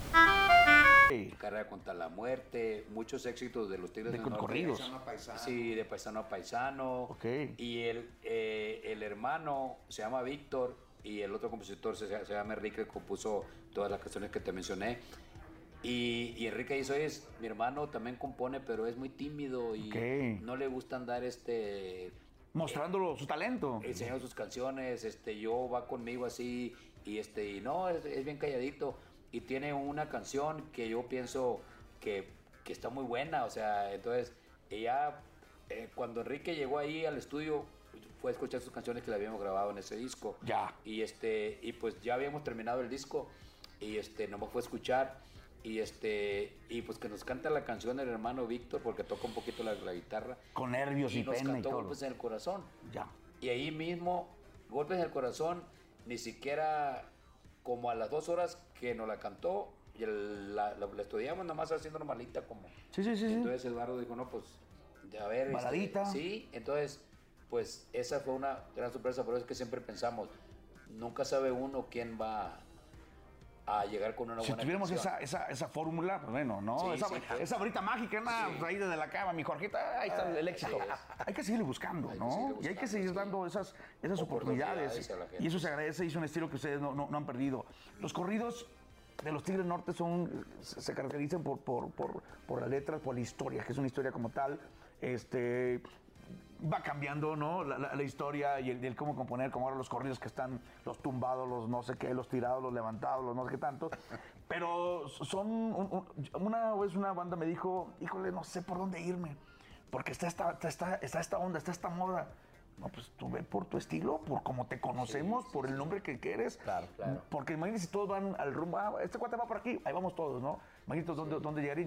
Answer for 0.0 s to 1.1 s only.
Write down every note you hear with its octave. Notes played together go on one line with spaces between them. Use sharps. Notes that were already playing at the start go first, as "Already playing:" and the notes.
E4
G4
F5
D4
C#5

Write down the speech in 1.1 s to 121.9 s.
Carrera contra la Muerte, muchos éxitos de los Tigres De del Norte. corridos. Paisano a paisano. Sí, de paisano a paisano. Ok. Y el, eh, el hermano se llama Víctor y el otro compositor se, se llama Enrique, que compuso todas las canciones que te mencioné. Y, y Enrique es- mi hermano también compone, pero es muy tímido y Ok. no le gusta andar este, Mostrándolo su talento. enseñando sus canciones, este, yo va conmigo así Y este, y no, es, es bien calladito. Y tiene una canción que yo pienso que, que está muy buena. O sea, entonces, ella, eh, cuando Enrique llegó ahí al estudio, fue a escuchar sus canciones que le habíamos grabado en ese disco. Ya. Y este, y pues ya habíamos terminado el disco. Y este, nomás fue a escuchar. Y este, y pues que nos canta la canción el hermano Víctor, porque toca un poquito la, la guitarra. Con nervios y, nos pena y cantó todo. Golpes en el corazón. Ya. Y ahí mismo, golpes en el corazón, ni siquiera como a las dos horas que nos la cantó, y el- la, la- la estudiamos nada más haciendo normalita como. Sí, sí, sí. Entonces Eduardo dijo, no, pues, a ver. este, Baladita. sí, entonces, pues esa fue una gran sorpresa, por eso es que siempre pensamos, nunca sabe uno quién va a llegar con una Si buena tuviéramos canción. esa, esa, esa fórmula, pues bueno, ¿no? Sí, esa, sí, esa varita mágica, Sí. ahí desde la cama, mi Jorgita, ahí está el éxito. es. Hay que seguirle buscando, Hay ¿no? y hay que seguir dando esas, esas Oportunidades. Y eso se agradece y es un estilo que ustedes no, no- no han perdido. Los corridos de los Tigres Norte son, se se caracterizan por, por, por, por las letras, por la historia, que es una historia como tal. Este, va cambiando, ¿no? La, la- la historia y el, el cómo componer, como ahora los corridos que están, los tumbados, los no sé qué, los tirados, los levantados, los no sé qué tantos. Pero son, un- un- una vez una banda me dijo, híjole, no sé por dónde irme, porque está esta, está, esta- está esta onda, está esta moda. No, pues tú ve por tu estilo, por cómo te conocemos, por el nombre que, que eres. Claro, claro. Porque imagínate si todos van al rumbo, ah, este cuate va por aquí, ahí vamos todos, ¿no? Imagínate dónde, dónde llegaría.